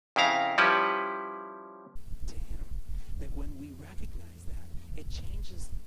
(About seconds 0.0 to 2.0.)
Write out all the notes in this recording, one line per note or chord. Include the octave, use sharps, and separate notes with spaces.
F2 C#3 E4 F5 A#5
F3 G3 C#4 E4 G4 B4